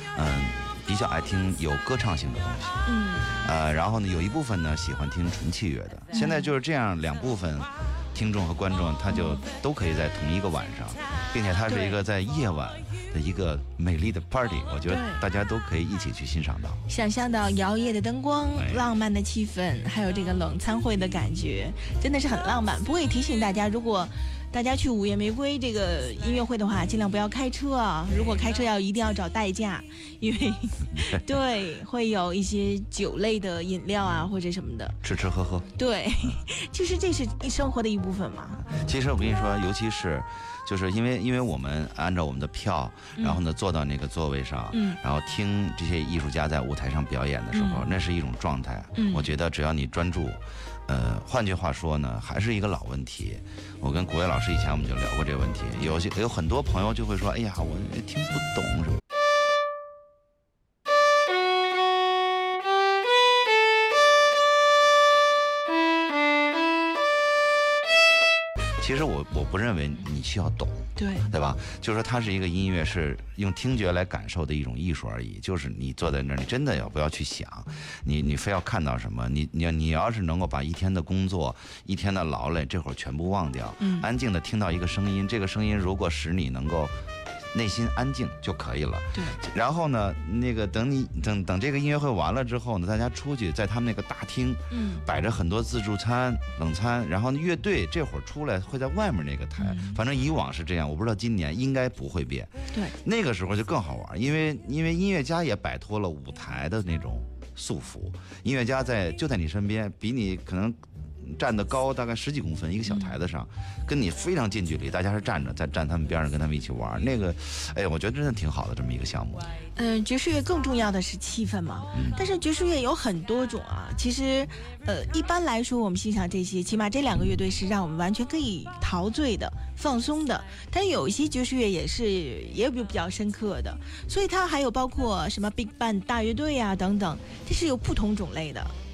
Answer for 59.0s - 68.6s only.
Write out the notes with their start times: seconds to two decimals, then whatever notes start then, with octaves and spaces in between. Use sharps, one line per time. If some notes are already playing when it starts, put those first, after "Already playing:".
59.13 D5
60.87 D5
61.31 F#4
61.75 F#4
62.63 G4
63.06 B4
63.49 A4
63.94 D5
64.36 D5
65.68 E4
66.12 D4
66.56 E4
66.99 D5
67.86 E5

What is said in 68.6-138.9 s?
其实我我不认为你需要懂，对，对吧？就是说，它是一个音乐，是用听觉来感受的一种艺术而已。就是你坐在那儿，你真的要不要去想，你你非要看到什么？你你要你要是能够把一天的工作、一天的劳累，这会儿全部忘掉，嗯安静的听到一个声音，这个声音如果使你能够内心安静就可以了。对，然后呢，那个等你等等这个音乐会完了之后呢，大家出去在他们那个大厅，嗯摆着很多自助餐、冷餐，然后乐队这会儿出来会在外面那个台，嗯反正以往是这样，我不知道今年应该不会变。对，那个时候就更好玩，因为因为音乐家也摆脱了舞台的那种束缚，音乐家在就在你身边，比你可能。站得高大概十几公分，一个小台子上，跟你非常近距离，大家是站着，在站他们边上跟他们一起玩，那个，哎呀，我觉得真的挺好的这么一个项目。嗯，爵士乐更重要的是气氛嘛。但是爵士乐有很多种啊。其实，呃，一般来说，我们欣赏这些，起码这两个乐队是让我们完全可以陶醉的、放松的。但是有一些爵士乐也是也有比较深刻的，所以它还有包括什么 Big Band 大乐队啊等等，这是有不同种类的。